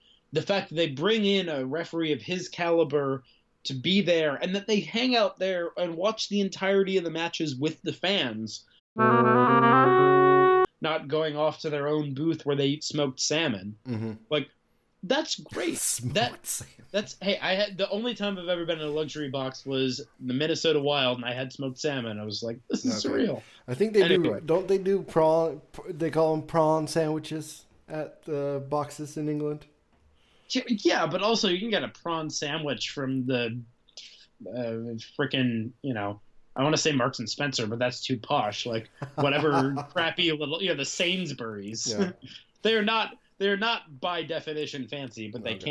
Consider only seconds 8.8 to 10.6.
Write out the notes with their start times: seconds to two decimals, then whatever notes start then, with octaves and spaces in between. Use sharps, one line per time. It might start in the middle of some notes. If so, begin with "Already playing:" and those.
8.98 B2 A3
9.11 A#3
9.24 A3
9.36 B3
9.48 C3 A#3
9.61 A#3
9.73 C4
9.85 F#4
9.98 C#3